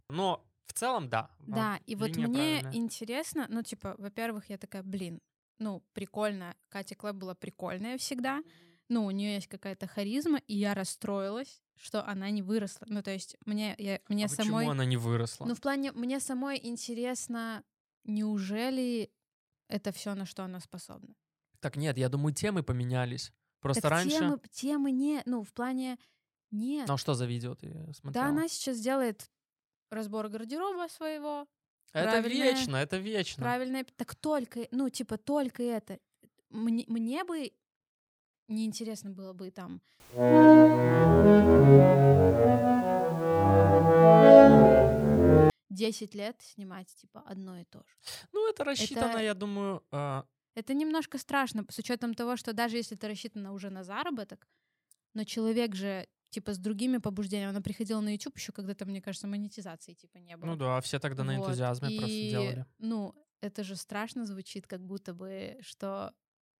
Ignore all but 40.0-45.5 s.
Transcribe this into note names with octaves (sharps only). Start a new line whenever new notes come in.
B2
D#4
B2
B2
E3
E2
G#3
E2
C#3
F#3
C#3
F#2
A#2
B3
B3
F#3
E3
E3
G2
E3
E3
E3
A3
C#4
D2
C3
D2
D2
F2
D#3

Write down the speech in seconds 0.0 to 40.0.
Но в целом, да. Да, и вот мне правильная. интересно, ну, типа, во-первых, я такая, блин, ну, прикольно, Катя Клэп была прикольная всегда, ну, у нее есть какая-то харизма, и я расстроилась, что она не выросла. Ну, то есть мне, я, мне а самой... почему она не выросла? Ну, в плане, мне самой интересно, неужели это все, на что она способна? Так нет, я думаю, темы поменялись. Просто Так раньше... темы, темы не, ну, в плане нет. Ну, а что за видео ты смотрела? да, она сейчас делает разбор гардероба своего, Это вечно, это вечно. правильно, так только, ну, типа, только это. Мне, мне бы неинтересно было бы там